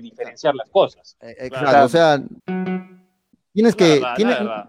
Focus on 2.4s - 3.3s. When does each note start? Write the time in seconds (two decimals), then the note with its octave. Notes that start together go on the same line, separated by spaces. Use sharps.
2.48 F#3
2.66 F#3